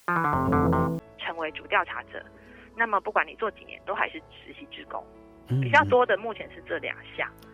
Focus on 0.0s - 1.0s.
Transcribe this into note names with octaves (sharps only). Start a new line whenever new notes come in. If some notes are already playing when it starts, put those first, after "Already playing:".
F3
E3
D3
F1 C3
F1 D3
E3
C3